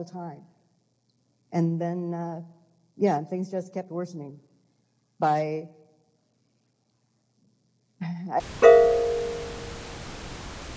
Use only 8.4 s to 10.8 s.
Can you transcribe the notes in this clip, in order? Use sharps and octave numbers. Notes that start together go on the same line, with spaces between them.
G#4 A#4 C5 E5 F5 D#6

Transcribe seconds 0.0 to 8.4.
time. And then, uh, yeah, things just kept worsening. By, I